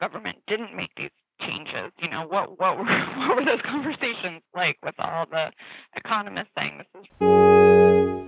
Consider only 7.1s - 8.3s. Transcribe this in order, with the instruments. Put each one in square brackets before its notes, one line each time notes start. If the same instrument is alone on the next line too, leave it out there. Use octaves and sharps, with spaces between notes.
[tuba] F#2 [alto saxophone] G#4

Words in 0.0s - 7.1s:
government didn't make these changes. You know, what what were what were those conversations like with all the economists saying this is